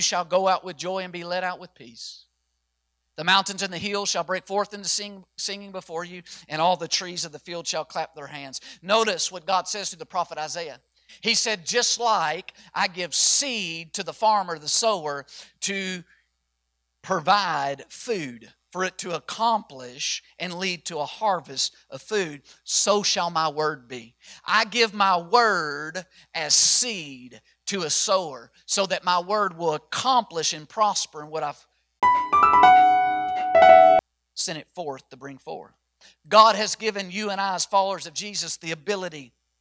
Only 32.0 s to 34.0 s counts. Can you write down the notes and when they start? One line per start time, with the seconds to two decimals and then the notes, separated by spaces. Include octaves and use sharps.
32.03 B5
32.33 D6
32.43 E6
32.53 B5
32.63 F#5
33.55 E5
33.62 F#5
33.69 E5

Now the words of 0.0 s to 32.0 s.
shall go out with joy and be led out with peace. The mountains and the hills shall break forth into sing, singing before you, and all the trees of the field shall clap their hands. Notice what God says to the prophet Isaiah. He said, Just like I give seed to the farmer, the sower, to provide food for it to accomplish and lead to a harvest of food, so shall my word be. I give my word as seed to a sower so that my word will accomplish and prosper in what I've